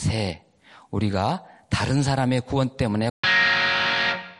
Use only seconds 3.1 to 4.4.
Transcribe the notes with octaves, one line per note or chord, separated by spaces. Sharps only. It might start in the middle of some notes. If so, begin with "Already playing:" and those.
F#3 A#3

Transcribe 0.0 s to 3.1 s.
새해 우리가 다른 사람의 구원 때문에